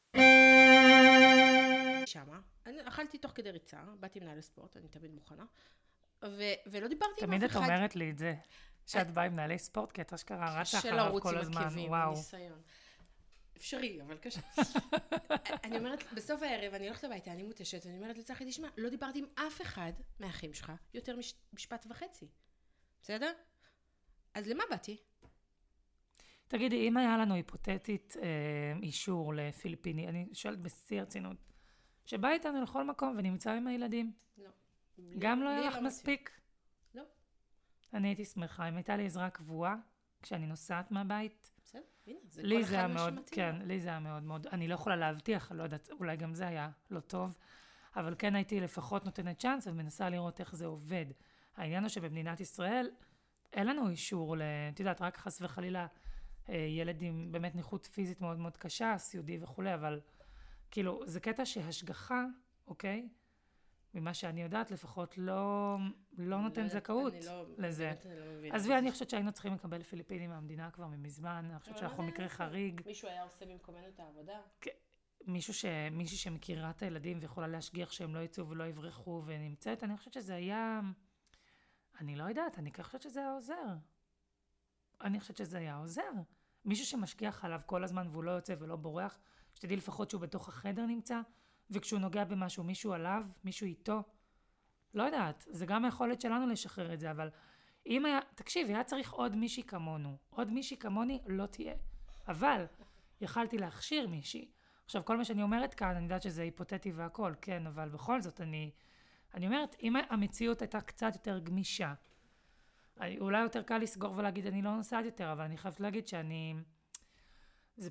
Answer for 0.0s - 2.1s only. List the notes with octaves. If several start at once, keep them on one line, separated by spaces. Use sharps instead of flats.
C4 G5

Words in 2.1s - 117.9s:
שמה, אני אכלתי תוך כדי ריצה, באתי מנהל הספורט, אני תמיד מוכנה, ו, ולא דיברתי עם תמיד אף את אחד. אומרת לי את זה, שאת באה עם מנהלי ספורט, כי את אשכרה רצה אחריו כל עם הזמן, עקבים, וואו. אפשרי, אבל קשה. אני אומרת, בסוף הערב אני הולכת הביתה, אני מותשת, ואני אומרת לצחי, תשמע, לא דיברתי עם אף אחד מהאחים שלך יותר מש- משפט וחצי. בסדר? אז למה באתי? תגידי, אם היה לנו היפותטית אה, אישור לפיליפיני, אני שואלת בשיא הרצינות, שבא איתנו לכל מקום ונמצא עם הילדים, לא. גם לא היה לך מתאים. מספיק? לא. אני הייתי שמחה אם הייתה לי עזרה קבועה כשאני נוסעת מהבית. בסדר, הנה, זה לי זה היה מאוד, כן. לי זה היה מאוד מאוד, אני לא יכולה להבטיח, לא יודעת, אולי גם זה היה לא טוב, אבל כן הייתי לפחות נותנת צ'אנס ומנסה לראות איך זה עובד. העניין הוא שבמדינת ישראל אין לנו אישור. את יודעת, רק חס וחלילה אה, ילד עם באמת נכות פיזית מאוד מאוד קשה, סיעודי וכולי, אבל כאילו, זה קטע שהשגחה, אוקיי? ממה שאני יודעת לפחות, לא, לא נותן יודעת, זכאות אני לא- לזה. לא. עזבי, אני חושבת שהיינו צריכים לקבל פיליפינים מהמדינה כבר מזמן, אני חושבת שאנחנו מקרה זה? חריג. מישהו היה עושה במקומנו את העבודה? מישהו ש... מישהי שמכירה את הילדים ויכולה להשגיח שהם לא יצאו ולא יברחו ונמצאת, אני חושבת שזה היה... אני לא יודעת, אני ככה חושבת שזה היה עוזר. אני חושבת שזה היה עוזר. מישהו שמשגיח עליו כל הזמן והוא לא יוצא ולא בורח, שתדעי לפחות שהוא בתוך החדר נמצא, וכשהוא נוגע במשהו, מישהו עליו, מישהו איתו. לא יודעת, זה גם היכולת שלנו לשחרר את זה, אבל אם היה, תקשיבי, היה צריך עוד מישהי כמונו. עוד מישהי כמוני לא תהיה. אבל יכלתי להכשיר מישהי. עכשיו, כל מה שאני אומרת כאן, אני יודעת שזה היפותטי והכל, כן, אבל בכל זאת, אני, אני אומרת, אם המציאות הייתה קצת יותר גמישה, אולי יותר קל לסגור ולהגיד, אני לא נוסעת יותר, אבל אני חייבת להגיד שאני... זה